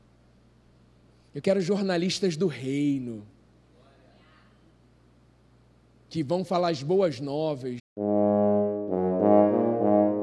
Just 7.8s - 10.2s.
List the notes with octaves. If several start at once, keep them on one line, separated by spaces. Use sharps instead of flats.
G#2
F#2
G#2
A#2
G#2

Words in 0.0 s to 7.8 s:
Eu quero jornalistas do reino. Que vão falar as boas novas.